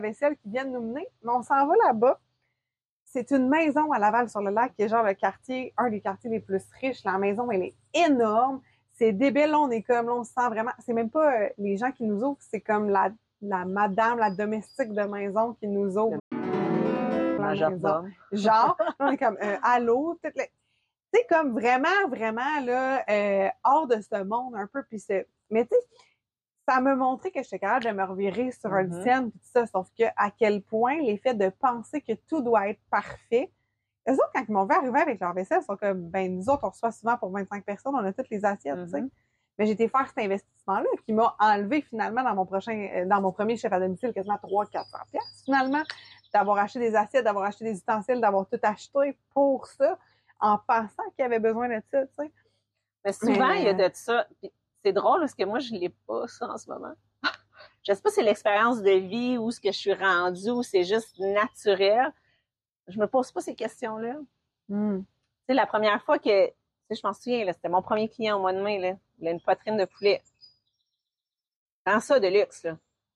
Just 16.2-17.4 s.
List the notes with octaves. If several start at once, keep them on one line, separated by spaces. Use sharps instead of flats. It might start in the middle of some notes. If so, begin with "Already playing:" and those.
B2 D3
D3 F#3
E3 G3
F#3 A3
A3 C4
G3 B3
A3 C4
C4 E4